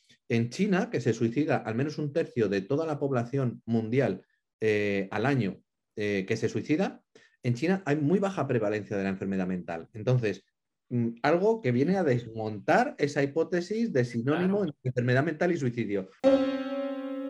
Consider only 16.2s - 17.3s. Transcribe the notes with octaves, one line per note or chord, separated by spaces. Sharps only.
C4 C#4